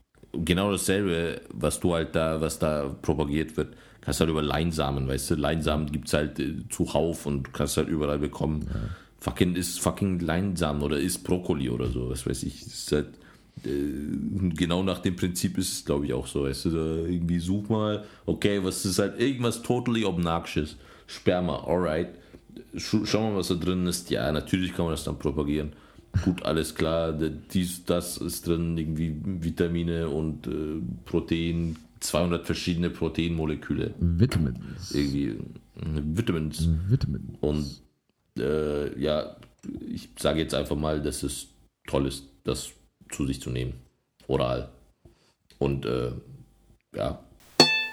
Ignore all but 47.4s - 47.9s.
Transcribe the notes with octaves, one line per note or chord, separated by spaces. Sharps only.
A5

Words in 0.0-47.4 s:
genau dasselbe, was du halt da, was da propagiert wird, kannst halt über Leinsamen, weißt du, Leinsamen gibt's halt äh, zuhauf und du kannst halt überall bekommen. Fucking ist fucking Leinsamen oder ist Brokkoli oder so, was weiß ich. Das ist halt, äh, genau nach dem Prinzip ist es, glaube ich, auch so. Weißt du, irgendwie such mal, okay, was ist halt irgendwas totally obnoxious. Sperma, alright. Sch schau mal, was da drin ist. Ja, natürlich kann man das dann propagieren. Gut, alles klar, dies, das ist drin, irgendwie Vitamine und äh, Protein, 200 verschiedene Proteinmoleküle. Vitamins. Irgendwie äh, Vitamins. Vitamins. Und äh, ja, ich sage jetzt einfach mal, dass es toll ist, das zu sich zu nehmen. Oral. Und äh, ja,